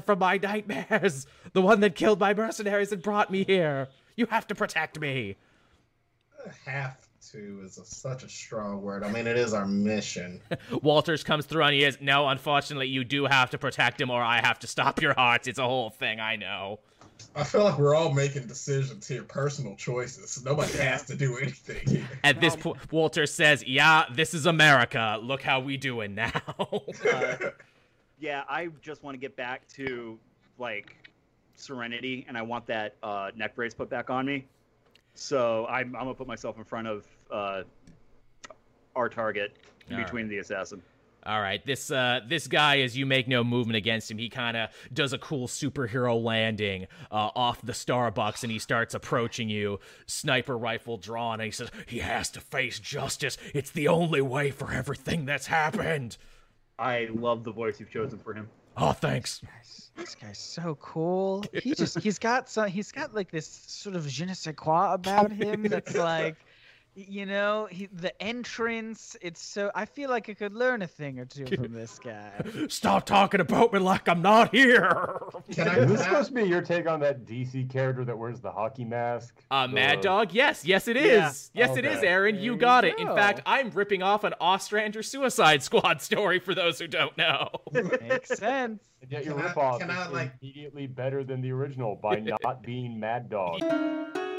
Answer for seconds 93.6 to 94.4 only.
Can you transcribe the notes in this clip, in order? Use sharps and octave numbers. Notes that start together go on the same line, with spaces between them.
E4
C#4 D#4
F#4 G#4